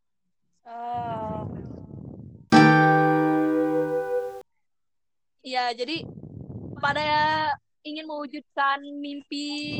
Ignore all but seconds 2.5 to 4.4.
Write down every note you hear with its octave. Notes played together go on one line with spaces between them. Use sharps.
D#3 G4 A4 B4 G5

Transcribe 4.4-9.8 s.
ya jadi pada ingin mewujudkan mimpi